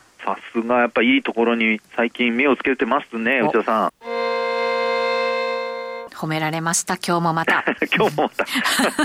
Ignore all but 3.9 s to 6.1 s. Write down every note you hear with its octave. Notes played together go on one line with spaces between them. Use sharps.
A#3 C5